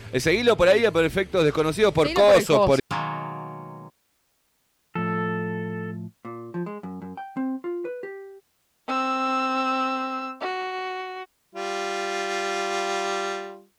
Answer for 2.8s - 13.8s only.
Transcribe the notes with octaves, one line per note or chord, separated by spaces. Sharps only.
B2 D#3 F#3 G#3 A#3
A2 F3 A4
A#2
F3
G#3
F#2
F#2
G5
C4
F4
B4
G4
C4 E6
F#4
G3 F4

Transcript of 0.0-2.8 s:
Eh, Seguilo por ahí a Perfectos Desconocidos por Seguilo coso, por.